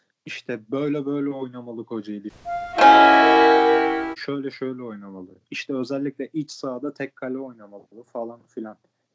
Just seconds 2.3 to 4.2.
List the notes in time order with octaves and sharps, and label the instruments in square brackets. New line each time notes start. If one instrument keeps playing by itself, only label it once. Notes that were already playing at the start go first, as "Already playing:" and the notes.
[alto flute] F5
[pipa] A3 C#4 [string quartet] E4 F#4 G4 [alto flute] D#5
[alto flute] A#4